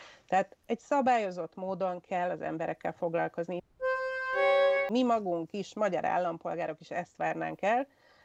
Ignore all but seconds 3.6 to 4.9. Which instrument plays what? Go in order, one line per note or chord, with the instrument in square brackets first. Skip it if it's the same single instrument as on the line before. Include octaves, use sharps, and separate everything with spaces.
[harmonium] C5
[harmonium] G4 [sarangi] C#5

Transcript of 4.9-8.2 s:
Mi magunk is, magyar állampolgárok is ezt várnánk el,